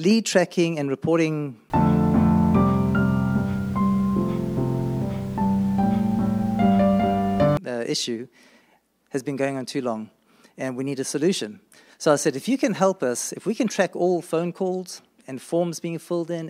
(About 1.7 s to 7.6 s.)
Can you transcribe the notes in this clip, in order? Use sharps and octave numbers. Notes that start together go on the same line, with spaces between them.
F2 D3 A3 A5
F2 D3 A3
C3 G3 D6
C3 G3 F6
G2 G3
G2 G3 C6
C3 F3 A3
C3 F3 A3
G2 G3
G2 G3 A5
A2 G3 G5
A2 G3
G2 G3 F5
D5
G2 G3 F5
D3 D5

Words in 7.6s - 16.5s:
uh, issue has been going on too long and we need a solution. So I said, if you can help us, if we can track all phone calls and forms being filled in